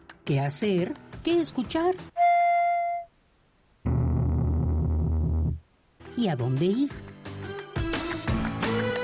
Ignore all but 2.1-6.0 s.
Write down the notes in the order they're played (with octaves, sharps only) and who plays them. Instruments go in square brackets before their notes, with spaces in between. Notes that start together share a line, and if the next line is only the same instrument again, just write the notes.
[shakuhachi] F5
[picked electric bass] E1 D#2 B2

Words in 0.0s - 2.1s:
¿qué hacer? ¿Qué escuchar?